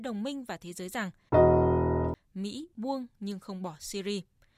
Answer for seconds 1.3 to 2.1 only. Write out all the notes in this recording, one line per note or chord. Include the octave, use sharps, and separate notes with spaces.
E1 F#4 D#5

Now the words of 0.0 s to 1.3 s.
đồng minh và thế giới rằng